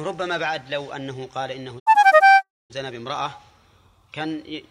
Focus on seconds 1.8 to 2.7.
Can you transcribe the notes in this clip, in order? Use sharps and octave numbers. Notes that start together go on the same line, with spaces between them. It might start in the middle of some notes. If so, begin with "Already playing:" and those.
A5
G#5
G5
D#5
G5